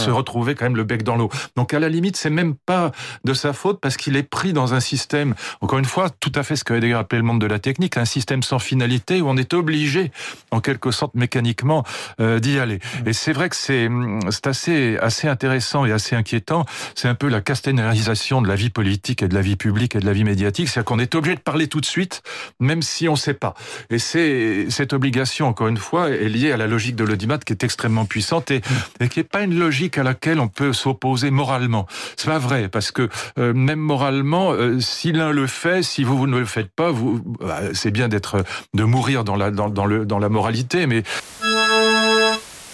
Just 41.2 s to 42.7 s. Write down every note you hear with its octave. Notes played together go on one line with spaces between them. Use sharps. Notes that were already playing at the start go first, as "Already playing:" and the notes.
A3 E6 G#6